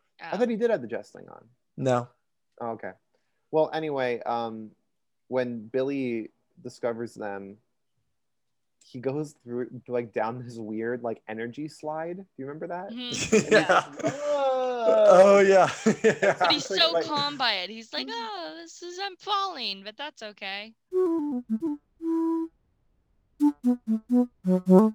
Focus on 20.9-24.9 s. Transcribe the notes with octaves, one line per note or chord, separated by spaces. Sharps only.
F#4
E4
D4
B3
A3
E4
D4
E4
D4
B3
A3
B3
F#3
F#3
A3